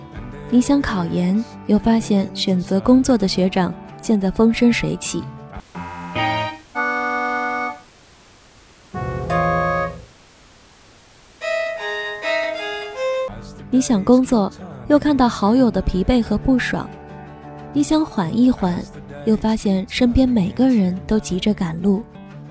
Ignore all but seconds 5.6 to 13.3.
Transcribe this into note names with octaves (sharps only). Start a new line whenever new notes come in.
F2
A2 D#4 D#5 G5 A#5
B3 D4 F#5
A#1 E2 C3 F3 G#3 F#4
E3 F4 C#5 D#5
D#5 E5
G#3 A#5
D#4 E5
G#4 F5
C5